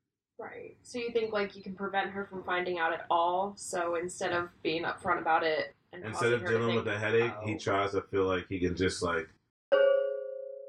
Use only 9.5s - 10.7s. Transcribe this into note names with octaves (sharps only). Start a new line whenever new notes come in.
G#4 C5 C#5